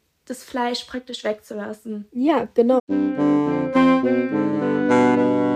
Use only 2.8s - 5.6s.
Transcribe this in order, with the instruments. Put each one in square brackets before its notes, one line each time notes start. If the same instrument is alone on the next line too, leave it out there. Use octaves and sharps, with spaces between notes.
[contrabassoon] G2 [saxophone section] C4
[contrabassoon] G2 [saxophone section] D3
[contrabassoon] F2 [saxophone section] C4
[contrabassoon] F2 [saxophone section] C4
[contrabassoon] B2 [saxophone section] C4
[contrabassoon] G#2 [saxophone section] D3
[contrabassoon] G#2
[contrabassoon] G2 [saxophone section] B3
[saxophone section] B2
B2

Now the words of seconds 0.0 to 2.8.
das Fleisch praktisch wegzulassen. Ja, genau.